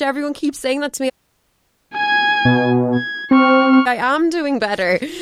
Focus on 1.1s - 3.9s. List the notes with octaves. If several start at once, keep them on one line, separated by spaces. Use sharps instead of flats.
G#5 G#6
B2
G#6
C4 C#6 F6